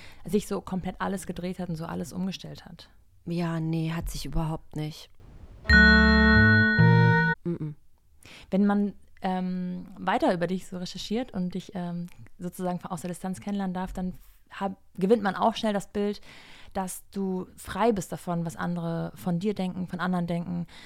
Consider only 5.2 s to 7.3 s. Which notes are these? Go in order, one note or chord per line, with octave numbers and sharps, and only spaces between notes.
C#2 F#3 A3 F#6 A#6
G#2
A#2 E3 A#4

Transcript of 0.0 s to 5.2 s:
sich so komplett alles gedreht hat und so alles umgestellt hat. Ja, nee, hat sich überhaupt nicht.